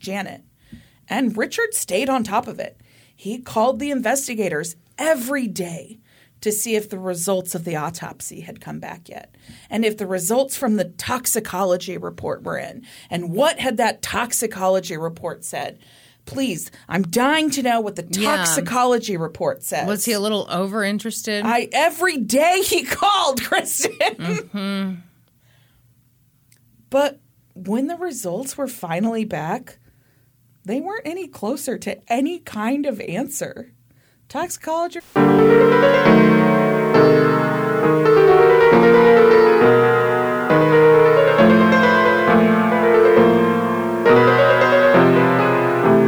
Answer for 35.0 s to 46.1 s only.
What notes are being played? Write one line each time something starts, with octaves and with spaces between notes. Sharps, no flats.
D3 G3 A#3 G4
G4
A4
A#4
C5
B4
C#5
C5
D#3 F#3 A3
C3 D#3 G#3 A4
D#3 G#3 G#4
A4
G4
F#4
A#4
B4
A#4
C#3 F3 A#3
A#4
B4
A#4
A4
A4
G#4
B2 G#3 A#4
D#3 G#3 B4
B4
A#4
A#4
A4
A4
C#5
C5
A2 F3 A3 C#5
C5
C5
C5
B4
B4
A#2 F3 A3
B4
A#4
A4
C5
A2 F3 A#3 C5
B2 G#3 A#4
B4
C5
C#5
C5
C5
C#5
C#5
C3 F3 G#3 C5
B4
G#4
C3 E3 A3 G4